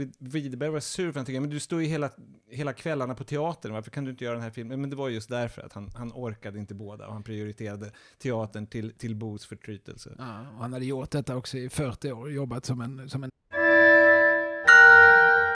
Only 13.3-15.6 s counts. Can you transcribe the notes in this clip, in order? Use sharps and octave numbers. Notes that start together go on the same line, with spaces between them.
E4 D5
A#4 G5 F6 F#6 A#6